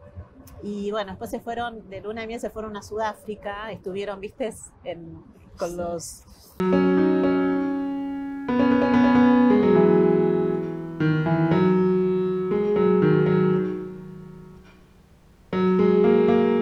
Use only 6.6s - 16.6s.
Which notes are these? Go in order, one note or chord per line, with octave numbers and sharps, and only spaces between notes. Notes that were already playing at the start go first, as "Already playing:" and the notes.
Already playing: F#3
C#4
D#4
C#4
B3
C#4
B3
C#4
B3
C#4
B3
G#3
F#3
E3
D#3
E3
F#3
G#3
F#3
D#3
F#3
F#3
G#3
A#3
A#3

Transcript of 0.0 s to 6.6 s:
y bueno, después se fueron, de luna de miel se fueron a Sudáfrica, estuvieron, viste, en- con los,